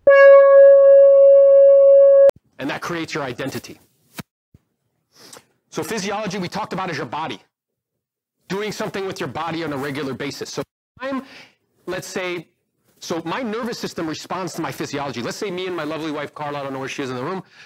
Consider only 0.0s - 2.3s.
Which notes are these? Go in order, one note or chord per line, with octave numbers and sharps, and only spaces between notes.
C#5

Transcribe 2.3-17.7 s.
And that creates your identity. So physiology, we talked about is your body. Doing something with your body on a regular basis. So I'm, let's say, so my nervous system responds to my physiology. Let's say me and my lovely wife, Carla, I don't know where she is in the room,